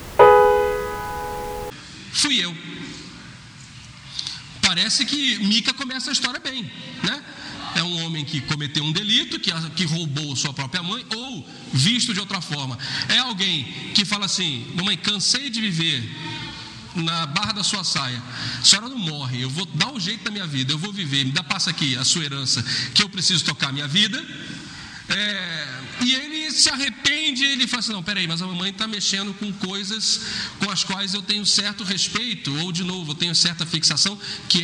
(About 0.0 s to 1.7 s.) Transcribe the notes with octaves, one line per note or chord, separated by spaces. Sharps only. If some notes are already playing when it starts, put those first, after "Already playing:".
G#4 B4